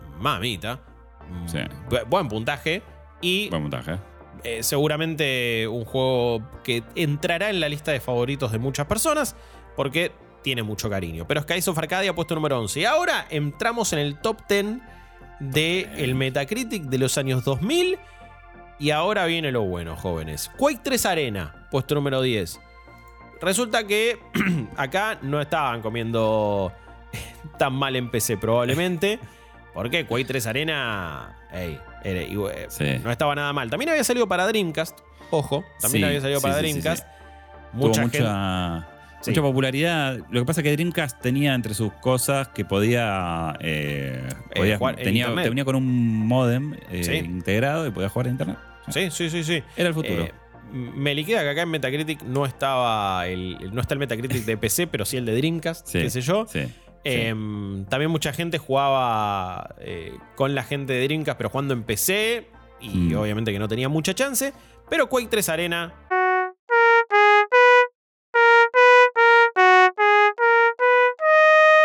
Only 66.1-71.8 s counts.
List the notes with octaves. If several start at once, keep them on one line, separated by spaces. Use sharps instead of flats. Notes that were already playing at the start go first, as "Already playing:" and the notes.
Already playing: F#4
A#4
G#4
B4
A#4
B4
A#4
F#4
G#4
A#4
B4
D#5